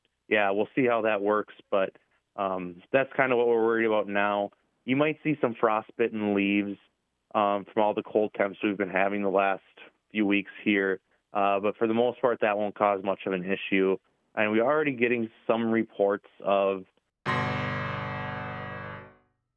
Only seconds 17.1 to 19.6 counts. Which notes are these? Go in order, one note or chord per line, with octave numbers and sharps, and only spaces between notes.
G1 B2 C6 A#6